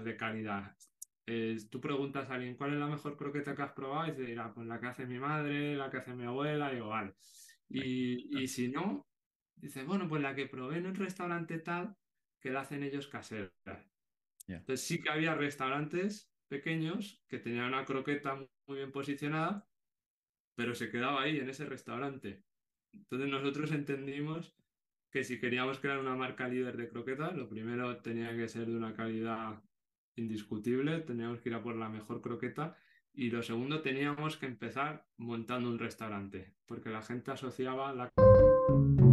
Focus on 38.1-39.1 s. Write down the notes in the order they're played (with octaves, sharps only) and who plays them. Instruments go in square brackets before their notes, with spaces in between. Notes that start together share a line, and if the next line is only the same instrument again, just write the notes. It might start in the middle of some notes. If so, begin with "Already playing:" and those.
[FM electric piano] A1 G2 C5
[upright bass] E3 D4 [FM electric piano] C5
[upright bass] D2 [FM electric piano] C#3
[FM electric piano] A2 F#3 [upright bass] C3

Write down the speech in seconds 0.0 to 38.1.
de calidad. Tú preguntas a alguien cuál es la mejor croqueta que has probado y te dirá, pues la que hace mi madre, la que hace mi abuela, y digo, vale. Y, y si no, dice, bueno, pues la que probé en un restaurante tal, que la hacen ellos casera. Entonces sí que había restaurantes pequeños que tenían una croqueta muy bien posicionada, pero se quedaba ahí en ese restaurante. Entonces nosotros entendimos que si queríamos crear una marca líder de croquetas, lo primero tenía que ser de una calidad indiscutible, teníamos que ir a por la mejor croqueta Y lo segundo, teníamos que empezar montando un restaurante, porque la gente asociaba la